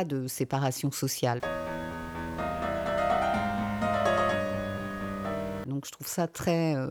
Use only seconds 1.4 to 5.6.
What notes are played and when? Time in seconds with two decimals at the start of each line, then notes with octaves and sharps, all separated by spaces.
1.43 E2 C#5 D#5
1.66 E2
1.91 E2
2.15 E2
2.38 C2 D#5 F5
2.62 C2 D5 E5
2.86 C2 D5 E5
2.98 D#5 F5
3.10 C2 E5 F#5
3.22 F5 G5
3.34 G#2 F5 G5
3.58 G#2
3.82 G#2 D#5 F5
3.94 D5 E5
4.05 F3 C#5 D#5
4.17 C#5 D#5
4.29 G2 C#5 D#5
4.53 G2
4.77 G2
5.01 G2
5.25 D#3 D5 E5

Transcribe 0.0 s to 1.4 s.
de séparation sociale.